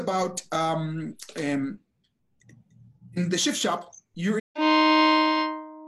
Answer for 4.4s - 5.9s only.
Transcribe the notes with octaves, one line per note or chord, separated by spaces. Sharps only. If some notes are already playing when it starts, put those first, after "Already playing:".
D#4 C6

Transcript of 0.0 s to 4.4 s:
about um, um, in the shift shop, you're